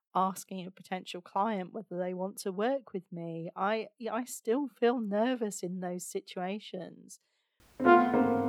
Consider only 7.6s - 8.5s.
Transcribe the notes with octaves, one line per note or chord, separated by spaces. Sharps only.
C4
A3 B3 F4
A#3 C4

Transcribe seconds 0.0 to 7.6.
asking a potential client whether they want to work with me. I I still feel nervous in those situations.